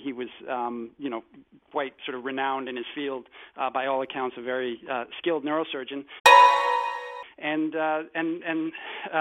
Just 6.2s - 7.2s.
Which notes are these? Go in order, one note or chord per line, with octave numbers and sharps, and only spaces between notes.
B4 C#5 A#5